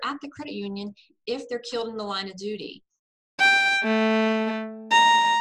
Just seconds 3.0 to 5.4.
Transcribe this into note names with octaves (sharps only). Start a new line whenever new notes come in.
G5
A3
A#5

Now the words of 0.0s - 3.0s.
at the credit union if they're killed in the line of duty.